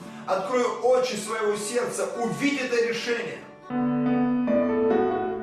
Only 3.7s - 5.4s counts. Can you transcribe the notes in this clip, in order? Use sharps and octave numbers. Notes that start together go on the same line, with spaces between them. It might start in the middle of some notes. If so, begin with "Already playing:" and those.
Already playing: D3 B3
B3
A2 D5
A4
A2 F#4
F#4